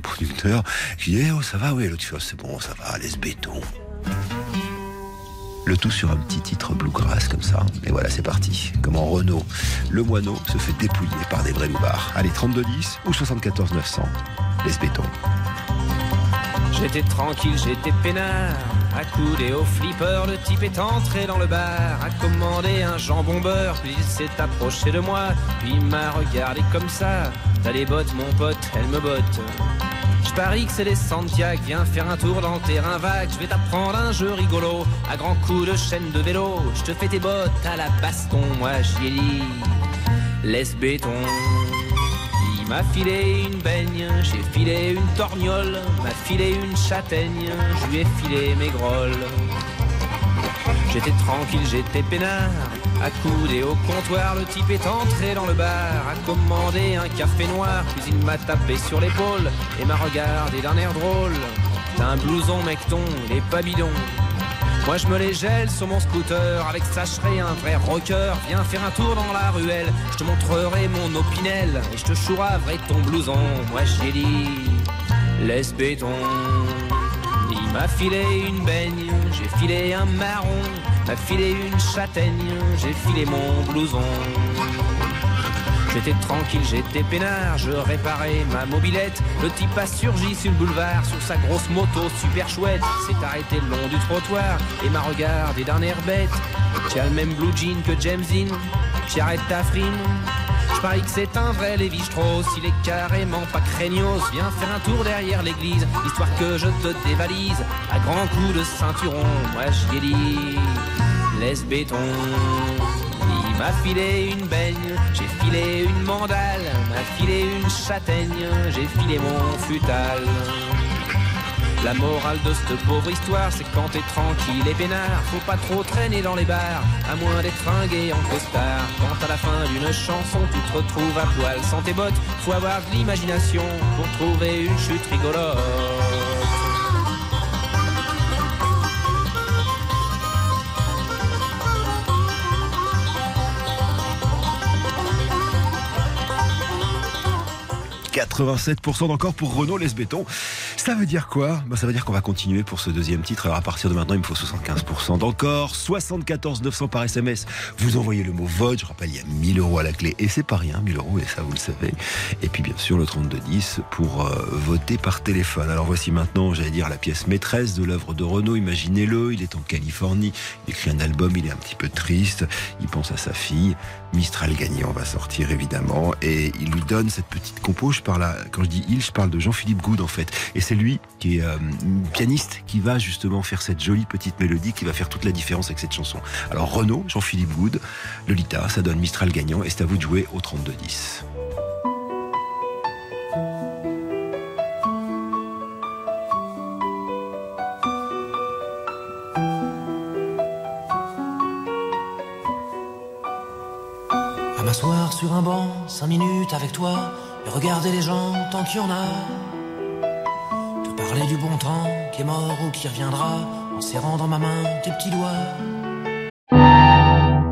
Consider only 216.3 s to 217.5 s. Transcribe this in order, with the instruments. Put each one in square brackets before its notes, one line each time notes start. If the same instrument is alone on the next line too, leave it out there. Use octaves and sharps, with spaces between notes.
[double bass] E2 [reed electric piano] D3 B3 [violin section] G5 A5 A#5